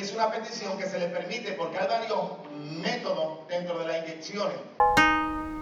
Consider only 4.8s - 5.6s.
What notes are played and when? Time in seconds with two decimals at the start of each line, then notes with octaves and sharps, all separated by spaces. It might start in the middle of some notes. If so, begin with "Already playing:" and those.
Already playing: B4 D#5 G#5 C6
4.97 D#4